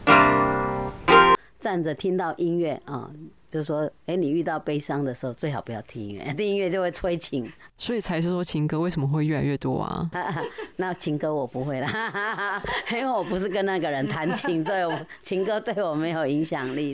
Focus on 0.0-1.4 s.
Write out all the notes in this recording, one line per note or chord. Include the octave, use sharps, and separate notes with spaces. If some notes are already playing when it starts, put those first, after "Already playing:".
C3 G3 A#3 D4
F3 C4 G4 A#4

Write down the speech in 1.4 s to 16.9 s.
站着听到音乐啊，就说：“哎，你遇到悲伤的时候，最好不要听音乐， 听音乐就会催情。”所以才是说情歌为什么会越来越多啊？那情歌我不会啦，因为我不是跟那个人弹琴，所以我情歌对我没有影响力。